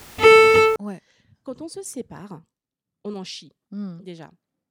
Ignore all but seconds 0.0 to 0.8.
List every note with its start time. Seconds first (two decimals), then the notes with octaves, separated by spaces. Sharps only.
0.21 A4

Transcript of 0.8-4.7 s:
Ouais. Quand on se sépare, on en chie Hmm. déjà.